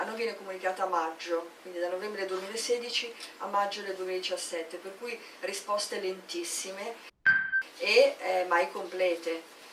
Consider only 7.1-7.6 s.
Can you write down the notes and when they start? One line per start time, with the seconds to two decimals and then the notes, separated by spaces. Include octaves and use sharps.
7.27 G6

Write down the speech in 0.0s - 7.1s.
non viene comunicata a maggio, quindi da novembre 2016 a maggio del 2017, per cui risposte lentissime